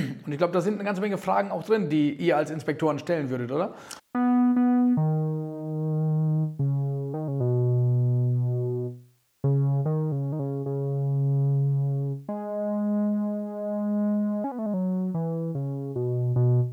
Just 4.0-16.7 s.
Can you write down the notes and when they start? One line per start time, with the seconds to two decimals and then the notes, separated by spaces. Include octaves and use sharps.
4.15 B3
4.56 B3
4.97 D#3
6.59 C#3
7.14 D#3
7.28 C#3
7.40 B2
9.44 C#3
9.86 D#3
10.12 C#3
10.32 D#3
10.39 C#3
10.66 C#3
12.29 G#3
14.44 C#4
14.52 B3
14.59 A3
14.66 G#3
14.74 F#3
15.14 E3
15.55 C#3
15.96 B2
16.36 B2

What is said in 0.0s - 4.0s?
Und ich glaube, da sind eine ganze Menge Fragen auch drin, die ihr als Inspektoren stellen würdet, oder?